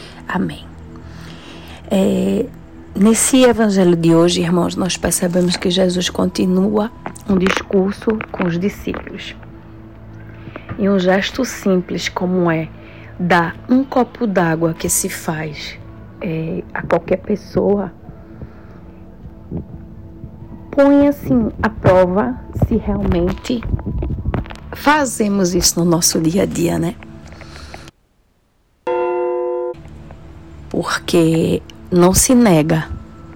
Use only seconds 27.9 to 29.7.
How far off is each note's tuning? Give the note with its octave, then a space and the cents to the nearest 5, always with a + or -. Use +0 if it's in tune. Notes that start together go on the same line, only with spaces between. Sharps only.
F4 +35 B4 +20 A5 +25